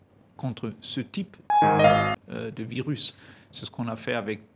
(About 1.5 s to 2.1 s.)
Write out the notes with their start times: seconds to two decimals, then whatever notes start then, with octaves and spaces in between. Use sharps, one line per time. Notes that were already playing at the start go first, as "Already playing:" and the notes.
Already playing: G#5
1.62 G#2 D#3
1.79 D#5
1.84 G#1 F5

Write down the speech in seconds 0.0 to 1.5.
contre ce type